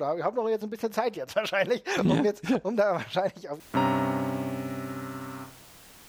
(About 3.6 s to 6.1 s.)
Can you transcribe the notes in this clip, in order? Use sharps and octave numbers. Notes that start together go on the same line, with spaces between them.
G2 C3 C#4 A#5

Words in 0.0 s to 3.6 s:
Da haben noch jetzt ein bisschen Zeit jetzt wahrscheinlich, um jetzt, um da wahrscheinlich auf